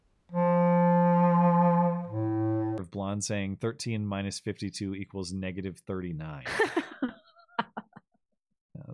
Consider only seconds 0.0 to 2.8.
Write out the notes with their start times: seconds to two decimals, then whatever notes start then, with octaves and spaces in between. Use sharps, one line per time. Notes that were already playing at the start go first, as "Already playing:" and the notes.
0.32 F3
2.07 A2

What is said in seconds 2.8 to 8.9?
of Blonde saying 13 minus 52 equals negative 39. Uh,